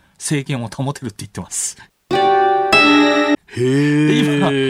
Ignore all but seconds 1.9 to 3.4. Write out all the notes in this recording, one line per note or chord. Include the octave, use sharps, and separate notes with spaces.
F#4 G4 D5
D4 G#4 E5 A#6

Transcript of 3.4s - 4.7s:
へで今、